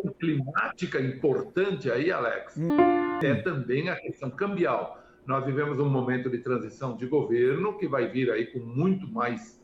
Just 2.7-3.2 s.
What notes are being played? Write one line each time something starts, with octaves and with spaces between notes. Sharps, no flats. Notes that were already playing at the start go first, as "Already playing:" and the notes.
Already playing: D4
F4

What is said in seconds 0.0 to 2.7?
Da climática importante aí, Alex, hum.